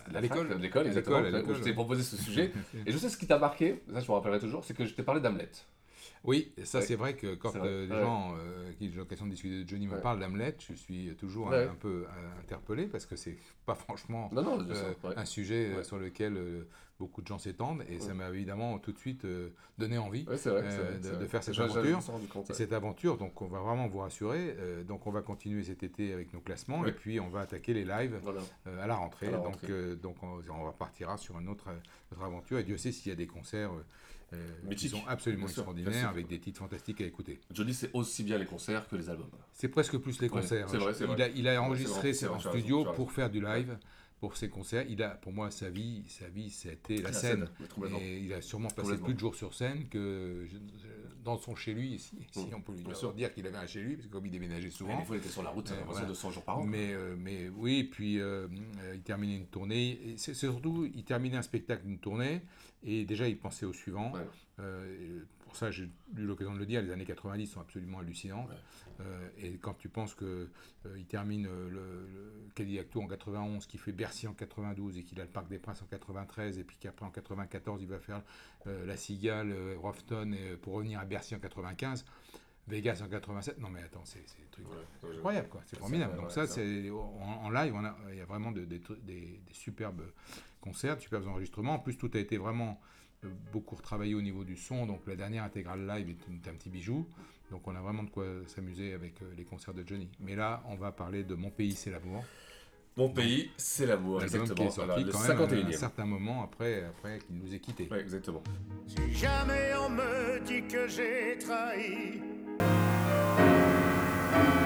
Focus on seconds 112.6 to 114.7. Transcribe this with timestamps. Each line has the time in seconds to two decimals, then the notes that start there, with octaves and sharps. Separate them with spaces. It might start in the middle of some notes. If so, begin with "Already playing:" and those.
Already playing: G#1 G#2 F3 A#3 C5
113.06 D5
113.37 G1 F2 C#3 F#3 A#3 D#5
114.32 G1 F2 C#3 E5